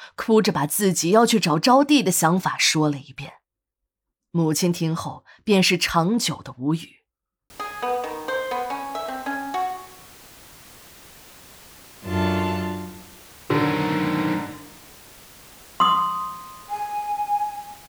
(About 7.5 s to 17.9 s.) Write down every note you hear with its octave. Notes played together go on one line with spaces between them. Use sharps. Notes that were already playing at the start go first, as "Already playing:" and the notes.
G#4
B3
D#3
C5
B3
C#4
E5
C4
C#4
F#4
F#2 D4 F4 A4 A5
D3 D#3 F#3
C6 D#6
G#5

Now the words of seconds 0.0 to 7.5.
哭着把自己要去找招娣的想法说了一遍。母亲听后，便是长久的无语。